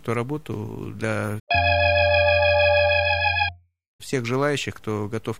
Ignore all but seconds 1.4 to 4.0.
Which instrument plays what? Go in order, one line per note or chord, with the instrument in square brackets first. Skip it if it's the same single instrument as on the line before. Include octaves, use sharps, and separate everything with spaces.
[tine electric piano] F2 F5 [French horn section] D5 [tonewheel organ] G#5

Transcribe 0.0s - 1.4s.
эту работу для